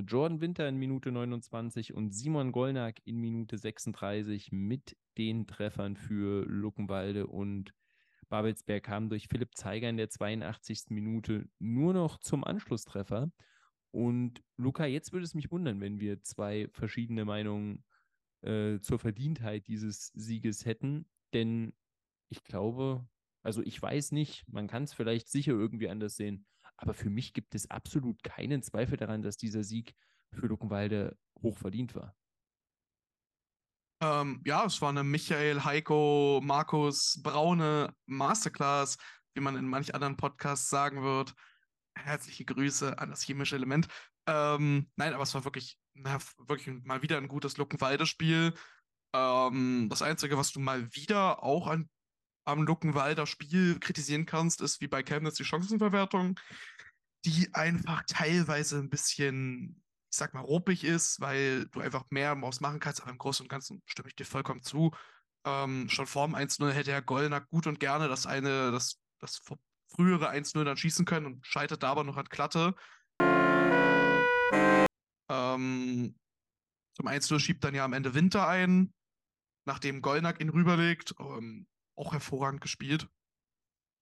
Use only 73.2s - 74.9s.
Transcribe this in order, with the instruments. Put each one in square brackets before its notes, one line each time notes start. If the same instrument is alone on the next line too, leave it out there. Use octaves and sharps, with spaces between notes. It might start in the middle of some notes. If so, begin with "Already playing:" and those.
Already playing: [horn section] D3 F3 A3 C#4 F4
B4
D3 G3 C4 D#4 C5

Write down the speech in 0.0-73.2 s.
Jordan Winter in Minute 29 und Simon Gollnack in Minute 36 mit den Treffern für Luckenwalde und Babelsberg kam durch Philipp Zeiger in der 82. Minute nur noch zum Anschlusstreffer. Und Luca, jetzt würde es mich wundern, wenn wir zwei verschiedene Meinungen äh, zur Verdientheit dieses Sieges hätten. Denn ich glaube, also ich weiß nicht, man kann es vielleicht sicher irgendwie anders sehen, aber für mich gibt es absolut keinen Zweifel daran, dass dieser Sieg für Luckenwalde hoch verdient war. Ähm, ja, es war eine Michael, Heiko, Markus, Braune Masterclass, wie man in manch anderen Podcasts sagen wird. Herzliche Grüße an das chemische Element. Ähm, nein, aber es war wirklich, na, wirklich mal wieder ein gutes Luckenwalde-Spiel. Ähm, das Einzige, was du mal wieder auch an am Luckenwalder Spiel kritisieren kannst, ist wie bei Chemnitz die Chancenverwertung, die einfach teilweise ein bisschen, ich sag mal, ruppig ist, weil du einfach mehr Maus machen kannst, aber im Großen und Ganzen stimme ich dir vollkommen zu. Ähm, schon vorm 1-0 hätte Herr Gollnack gut und gerne das eine, das, das frühere 1-0 dann schießen können und scheitert da aber noch an Klatte.